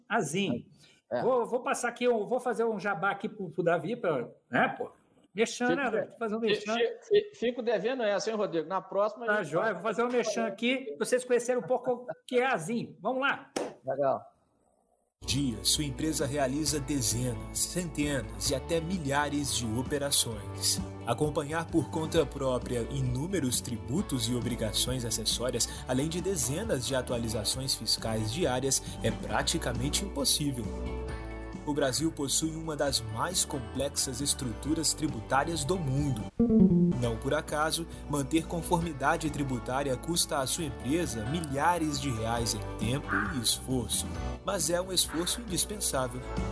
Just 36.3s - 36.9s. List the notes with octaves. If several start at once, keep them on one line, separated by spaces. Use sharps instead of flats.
A#3
A3
F#3
F3